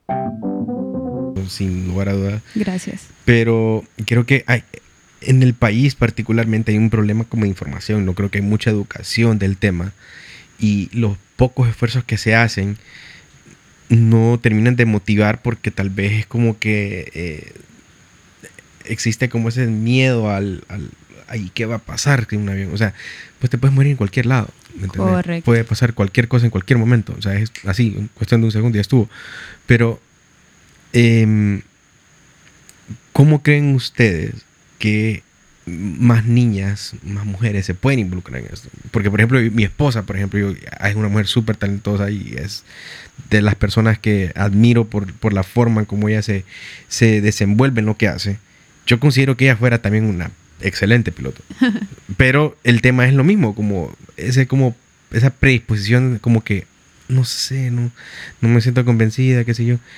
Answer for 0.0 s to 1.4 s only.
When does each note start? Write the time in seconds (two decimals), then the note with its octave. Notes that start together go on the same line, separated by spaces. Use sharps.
0.09 C3 G3 E5 G5
0.25 A2
0.42 G3 B3 D4
0.60 A2
0.68 B3
0.76 G3 C4
0.94 E2 C4
1.05 B3
1.11 C3 F#3
1.16 C4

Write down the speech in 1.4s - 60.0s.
eso sin lugar a dudas. Gracias. Pero creo que hay, en el país particularmente hay un problema como de información. No creo que hay mucha educación del tema y los pocos esfuerzos que se hacen no terminan de motivar porque tal vez es como que eh, existe como ese miedo al, al ¿qué va a pasar con un avión? O sea, pues te puedes morir en cualquier lado. ¿Me entiendes? Correcto. Puede pasar cualquier cosa en cualquier momento. O sea, es así, en cuestión de un segundo ya estuvo. Pero, em, ¿cómo creen ustedes que más niñas, más mujeres se pueden involucrar en esto? Porque, por ejemplo, mi esposa, por ejemplo, yo- es una mujer súper talentosa y es de las personas que admiro por, por la forma en cómo ella se, se desenvuelve en lo que hace. Yo considero que ella fuera también una excelente piloto. Pero el tema es lo mismo, como ese como esa predisposición como que no sé, no, no me siento convencida, qué sé yo.